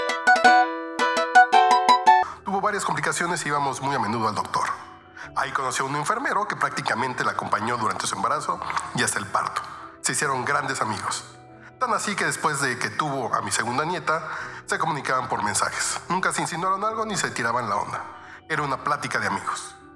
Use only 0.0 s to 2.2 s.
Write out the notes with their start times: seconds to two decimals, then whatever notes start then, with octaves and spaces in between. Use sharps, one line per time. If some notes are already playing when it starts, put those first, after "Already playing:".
Already playing: E4 B4 D5
0.09 E5
0.27 F#5
0.36 E5
0.44 E4 B4 D5 F#5
0.99 E4 B4 D5 E5
1.17 E5
1.35 F#5
1.52 F#4 A4 C5 G5
1.71 B5
1.89 B5
2.06 F#4 A5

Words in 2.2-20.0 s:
tuvo varias complicaciones y íbamos muy a menudo al doctor. Ahí conoció a un enfermero que prácticamente la acompañó durante su embarazo y hasta el parto. Se hicieron grandes amigos. Tan así que después de que tuvo a mi segunda nieta, se comunicaban por mensajes. Nunca se insinuaron algo ni se tiraban la onda. Era una plática de amigos.